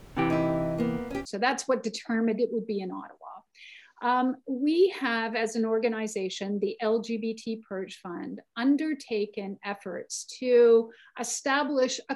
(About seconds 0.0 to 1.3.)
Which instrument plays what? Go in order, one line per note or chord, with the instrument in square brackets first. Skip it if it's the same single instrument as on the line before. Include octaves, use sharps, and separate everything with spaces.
[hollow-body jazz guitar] C3 E3 G4
[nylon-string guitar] D#4 E4
A#3 B3
C#4 G4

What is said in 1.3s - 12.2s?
So that's what determined it would be in Ottawa. Um, we have, as an organization, the LGBT Purge Fund, undertaken efforts to establish a